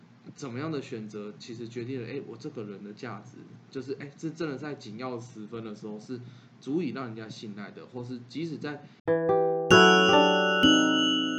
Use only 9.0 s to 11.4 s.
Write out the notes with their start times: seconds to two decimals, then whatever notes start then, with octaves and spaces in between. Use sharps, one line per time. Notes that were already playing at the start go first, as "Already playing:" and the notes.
9.08 E3
9.29 G4
9.71 F#3 C#4 E4 F#4 A4 E6 F#6 F7
10.09 D4 G4
10.63 C4 D#4 F#7